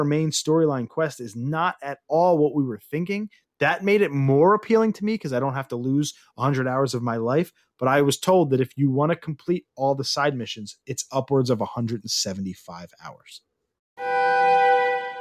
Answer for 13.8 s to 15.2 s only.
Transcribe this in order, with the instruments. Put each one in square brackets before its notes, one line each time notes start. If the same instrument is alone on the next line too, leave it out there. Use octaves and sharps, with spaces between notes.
[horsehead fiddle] B4 G5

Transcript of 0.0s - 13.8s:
main storyline quest is not at all what we were thinking. That made it more appealing to me because I don't have to lose 100 hours of my life. But I was told that if you want to complete all the side missions, it's upwards of 175 hours.